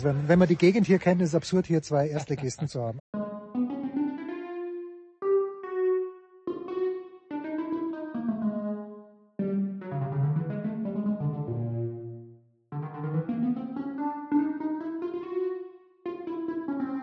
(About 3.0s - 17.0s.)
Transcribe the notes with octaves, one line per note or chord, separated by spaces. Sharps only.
G#3
B3
C#4
C4
D4
D4
E4
F4
G4
F#4
F4
F#4
D4
D#4
E4
E4
D#4
A#3
A3
G#3
G3
F#3
C#3
C3
C#3
D3
E3
G#3
A3
G3
G#3
G#3
D3
D3
A#2
D3
D#3
D3
D#3
E3
A#3
B3
C4
C#4
D4
D4
D#4
D#4
E4
F4
F4
F#4
F4
E4
E4
C#4
C4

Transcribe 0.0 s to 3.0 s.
Wenn, wenn man die Gegend hier kennt, ist es absurd, hier zwei Erstligisten zu haben,